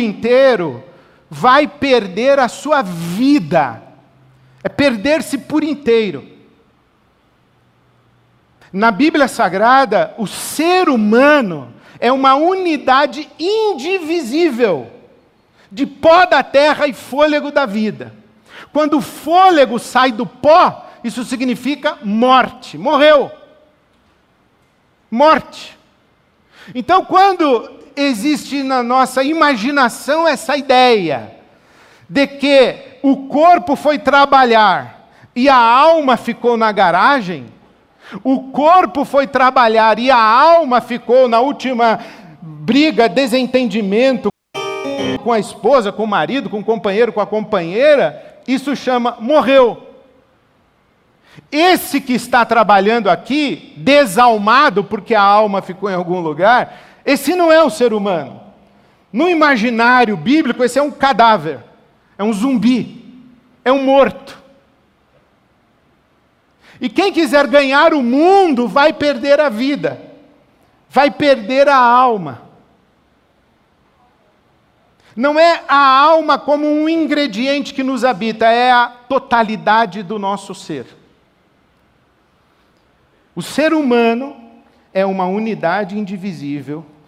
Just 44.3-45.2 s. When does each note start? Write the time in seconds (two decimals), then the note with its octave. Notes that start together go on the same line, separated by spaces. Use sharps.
44.55 D#4 G4 A4
44.84 C#4
44.98 C2 G2 G3 G#3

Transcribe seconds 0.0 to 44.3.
inteiro vai perder a sua vida, é perder-se por inteiro. Na Bíblia Sagrada, o ser humano é uma unidade indivisível de pó da terra e fôlego da vida. Quando o fôlego sai do pó, isso significa morte, morreu. Morte. Então, quando existe na nossa imaginação essa ideia de que o corpo foi trabalhar e a alma ficou na garagem, o corpo foi trabalhar e a alma ficou na última briga, desentendimento